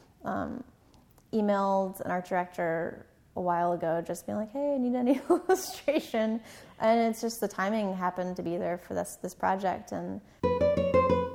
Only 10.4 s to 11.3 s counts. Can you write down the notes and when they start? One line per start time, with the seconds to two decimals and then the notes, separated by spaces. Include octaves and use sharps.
10.43 B4
10.61 D5
10.77 C#5
10.94 C5
11.09 B4